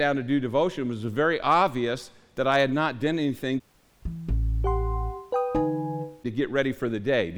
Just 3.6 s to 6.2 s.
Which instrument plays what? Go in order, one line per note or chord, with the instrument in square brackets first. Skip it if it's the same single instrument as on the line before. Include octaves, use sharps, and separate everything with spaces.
[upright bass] E3
A1
[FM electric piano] G4 F#5 C6
B4 G5 D#6
[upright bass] D3 E3 [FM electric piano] D#4 B4 G#5